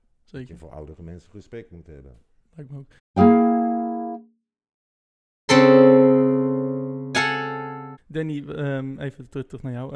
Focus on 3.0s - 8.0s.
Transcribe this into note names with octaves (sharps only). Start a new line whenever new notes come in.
A#3 E4 G#4 F5 G5
C#3 C4 A4 C6
A4 F5 F#5 G#5